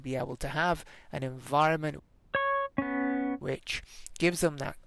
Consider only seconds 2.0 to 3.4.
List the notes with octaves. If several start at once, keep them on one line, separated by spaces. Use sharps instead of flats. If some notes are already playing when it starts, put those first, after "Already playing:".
C#5 C#6
B3 C#4